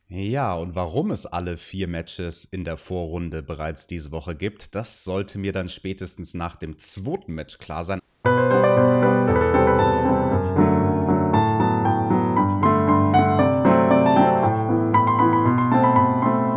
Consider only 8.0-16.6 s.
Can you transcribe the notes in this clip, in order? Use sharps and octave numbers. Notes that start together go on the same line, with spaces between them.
B2 B4
C5
G3 B3 C5
D5
B2 C5
G3 B3 B4
E2 A4
B4
A4
C3 G3 C4 A4
B4
E2 A5
C3 G3 C4
F#2
D3 F#3 A3
F#2
D3 F#3 A3
A2 A5
F#3 B3 A5
A2 G5
F#3 B3
G2 B5
D3 A3 C6
G2 C6
D3 F#5
A3
C3 D5
F#3 A3 C4 C5
C3 D5
A5
F#3 A3 C4 G5
A2 G5
E3 B3
A2 B5
C6
E3 B3 B5
B5
B2 C6
C6
A3 C4 A5
B5
B2 B5
A3 C4 C6